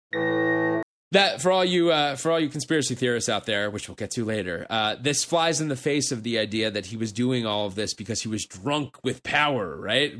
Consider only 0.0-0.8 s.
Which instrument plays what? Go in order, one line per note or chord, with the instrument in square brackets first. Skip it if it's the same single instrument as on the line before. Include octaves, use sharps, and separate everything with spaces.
[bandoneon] A2 E3 A3 [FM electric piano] A#6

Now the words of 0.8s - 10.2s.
that for all you uh, for all you conspiracy theorists out there, which we'll get to later, uh, this flies in the face of the idea that he was doing all of this because he was drunk with power, right?